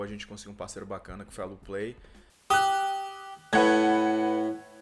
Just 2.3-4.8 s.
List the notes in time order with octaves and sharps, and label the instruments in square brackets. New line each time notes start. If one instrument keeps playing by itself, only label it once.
[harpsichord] G4 [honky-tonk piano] D#6 F#6
[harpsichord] A2 [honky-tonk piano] B4 F#5 G#6